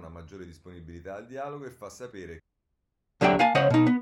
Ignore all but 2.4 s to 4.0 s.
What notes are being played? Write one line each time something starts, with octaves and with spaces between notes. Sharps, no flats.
C2 D3 F#3 D4 E5 G5
A#3 F5 G#5 A5
C#3 C5 C#5 D#5 F#5
B2 D#4
B3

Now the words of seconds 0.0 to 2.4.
una maggiore disponibilità al dialogo e fa sapere